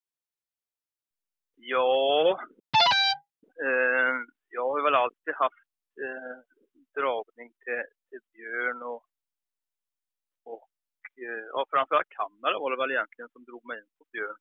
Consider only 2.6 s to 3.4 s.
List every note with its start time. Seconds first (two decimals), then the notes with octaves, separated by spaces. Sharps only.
2.74 A5
2.80 F5
2.86 B5
2.92 G5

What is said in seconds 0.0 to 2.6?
Ja,